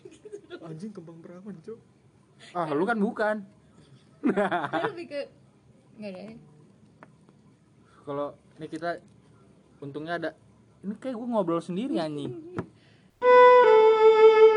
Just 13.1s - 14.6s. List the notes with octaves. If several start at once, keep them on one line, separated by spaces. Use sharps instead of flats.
B4
A4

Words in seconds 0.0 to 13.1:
Anjing kembang perawan, Cuk. ah lu kan bukan lebih ke nggak ada. ya? kalau ini kita untungnya ada ini kayak gue ngobrol sendiri anjing